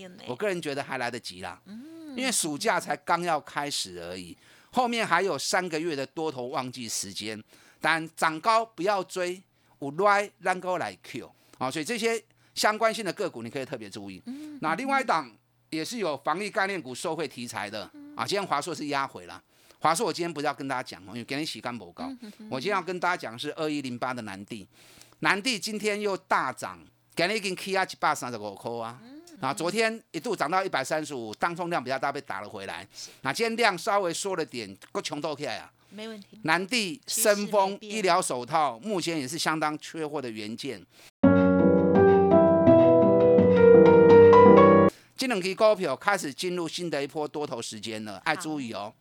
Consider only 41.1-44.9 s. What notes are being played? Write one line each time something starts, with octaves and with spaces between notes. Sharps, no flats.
F#2 C#4 C#5
E3 G3 B4
B4
F#2 G4 G5
E3 G3 E4 E5
B2 E4 E5
B4
G3 B4
B4
F#2 B4
A#4
B4
E3 G3
A#4 A#5
G2 A#4 A#5
B4 B5
E3 G3
C#5 C#6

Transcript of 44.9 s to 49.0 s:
这两支股票开始进入新的一波多头时间了，爱注意哦。